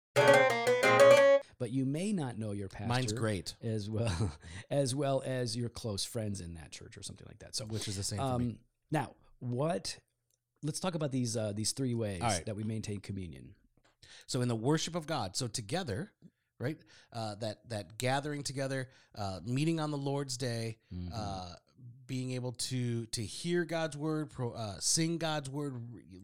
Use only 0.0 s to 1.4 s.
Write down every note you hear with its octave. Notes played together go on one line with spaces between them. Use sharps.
C#3 F#3 A3 D4
C#4
C4
A#3
B3
A#2 F3 G#3 C4
C#4
D4
C#4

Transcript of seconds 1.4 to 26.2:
but you may not know your pastor. Mine's great, as well as well as your close friends in that church or something like that. So, which is the same for me. um, now what? Let's talk about these uh, these three ways right. that we maintain communion. So in the worship of God, so together, right? Uh, that that gathering together, uh, meeting on the Lord's day, Mm-hmm. uh, being able to to hear God's word, pro, uh, sing God's word,